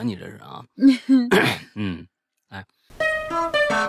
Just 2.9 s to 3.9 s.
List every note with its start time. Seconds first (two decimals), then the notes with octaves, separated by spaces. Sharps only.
3.00 D#5
3.30 E4
3.54 D5
3.70 G#3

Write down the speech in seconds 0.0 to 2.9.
你这是啊？嗯，